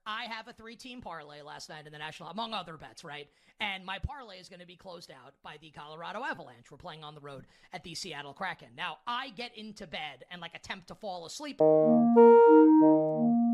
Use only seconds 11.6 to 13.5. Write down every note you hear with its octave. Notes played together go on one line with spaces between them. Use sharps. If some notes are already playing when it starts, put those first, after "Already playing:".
Already playing: D#3
A#3
A#4
D#4
D#3
A#3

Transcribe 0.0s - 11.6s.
I have a three team parlay last night in the national, among other bets, right? And my parlay is going to be closed out by the Colorado Avalanche. We're playing on the road at the Seattle Kraken. Now, I get into bed and like attempt to fall asleep